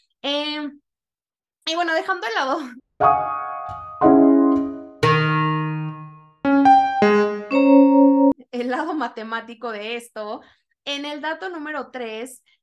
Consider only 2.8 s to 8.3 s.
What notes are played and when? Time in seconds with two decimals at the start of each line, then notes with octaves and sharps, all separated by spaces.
3.00 D#5 F5 F#5 G#5 C#6 D#6
4.01 C#4 E4 G#4 D#5 F#5 C6
5.03 D#3
6.45 C#4
6.65 G5
7.02 G#3
7.51 C#4 C5 C#5 A#5